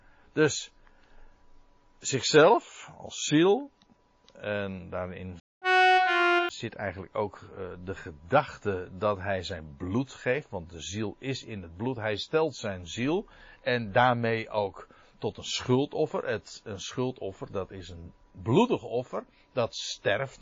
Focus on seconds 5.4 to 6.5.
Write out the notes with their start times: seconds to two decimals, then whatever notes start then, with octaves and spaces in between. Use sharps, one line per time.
5.64 F#4
6.06 F4